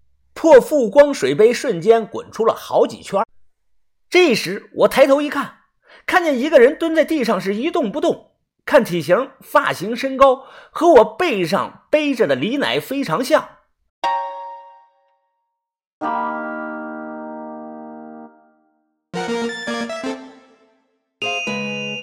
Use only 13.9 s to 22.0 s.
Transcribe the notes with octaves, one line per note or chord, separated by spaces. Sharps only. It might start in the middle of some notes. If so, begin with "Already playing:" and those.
C#5 G5 A#5
D#3 A#3 G4 B5
F3 A#4 F#5
A#3 A#4
A6
A#3 D5 G#6
E5
C4 A4
G#4 C5 F5 D#7 F7
C#3 G#3 B4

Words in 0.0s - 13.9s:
破富光水杯瞬间滚出了好几圈。这时我抬头一看，看见一个人蹲在地上是一动不动。看体型、发型、身高，和我背上背着的李奶非常像。